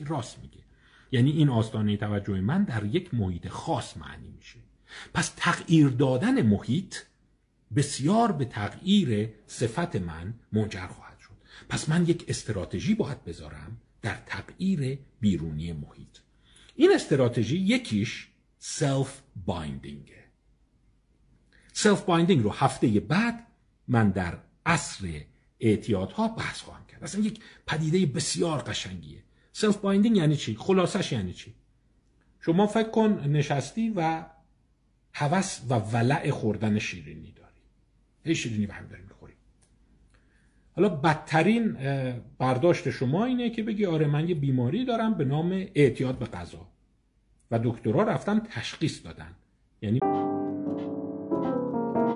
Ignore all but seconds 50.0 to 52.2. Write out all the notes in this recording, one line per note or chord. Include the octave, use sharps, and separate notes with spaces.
G#1 G2 D3 G4
A1 G2 E3 A3 C#4
F2 C#3 F3 G#3 C#4 E4
C4
B3
A#3
C3 D#3 G#3 A#3 B3 E4